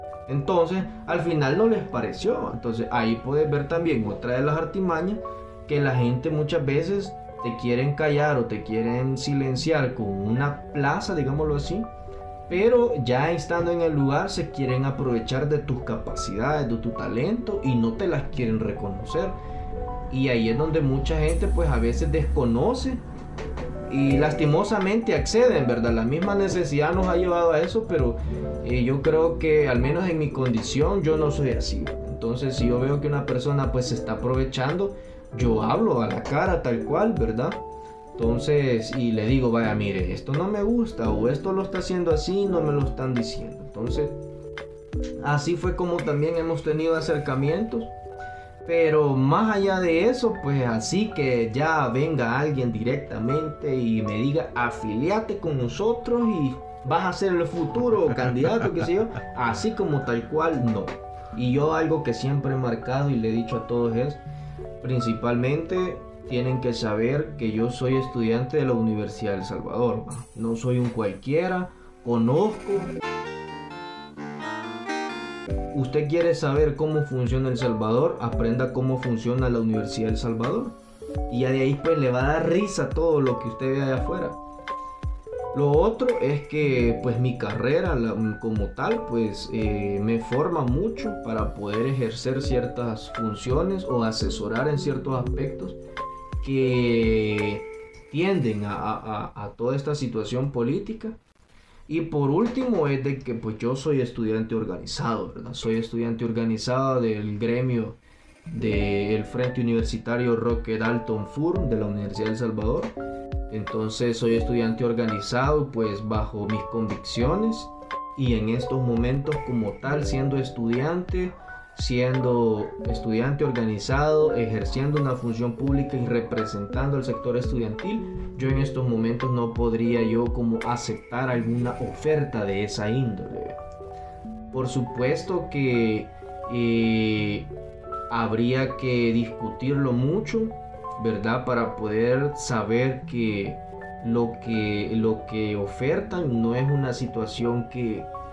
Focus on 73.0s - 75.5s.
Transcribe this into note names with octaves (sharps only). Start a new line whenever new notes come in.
D#2 F4 A4
D#2 G4 A#4
D3 G4 A#4
F3 F4 A4
D2
D2
A2 D#4
A#3 F4
A#3 D#4 G4
D2 F4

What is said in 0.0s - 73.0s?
Entonces, al final no les pareció. Entonces, ahí puedes ver también otra de las artimañas, que la gente muchas veces te quieren callar o te quieren silenciar con una plaza, digámoslo así, pero ya estando en el lugar se quieren aprovechar de tus capacidades, de tu talento y no te las quieren reconocer. Y ahí es donde mucha gente pues a veces desconoce y lastimosamente acceden, ¿verdad? La misma necesidad nos ha llevado a eso, pero eh, yo creo que al menos en mi condición yo no soy así. Entonces si yo veo que una persona pues se está aprovechando, yo hablo a la cara tal cual, ¿verdad? Entonces, y le digo, vaya, mire, esto no me gusta o esto lo está haciendo así, no me lo están diciendo. Entonces, así fue como también hemos tenido acercamientos. Pero más allá de eso, pues así que ya venga alguien directamente y me diga, afiliate con nosotros y vas a ser el futuro candidato, qué sé yo. Así como tal cual, no. Y yo algo que siempre he marcado y le he dicho a todos es, principalmente tienen que saber que yo soy estudiante de la Universidad del Salvador. ¿va? No soy un cualquiera, conozco.